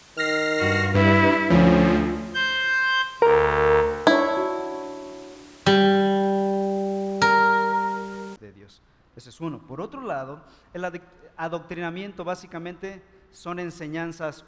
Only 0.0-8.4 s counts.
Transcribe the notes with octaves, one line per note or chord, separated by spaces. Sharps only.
D#3 F6 A#6 C7
G2 F#4
G2 E4 B4
D2 F3 C#4
C5 G6
D2 A#4
D4 E4 C#5
F#4
G3
A#4